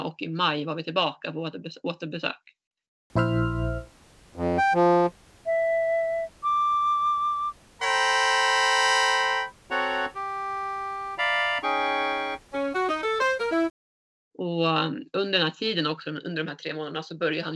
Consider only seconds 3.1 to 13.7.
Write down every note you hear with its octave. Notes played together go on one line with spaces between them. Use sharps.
A#1 E4 C5 E5 F6
F2
G5
F3
E5
D6
A4 C5 G5 A#5 B5
C4 F#4 A4 C#5 F#5 A#5
G4
D5 E5 F5 A#5 B5
C#4 D#4 G#4 G5 C#6
C#4
F#4
D#4
A4
C5
A#4
E4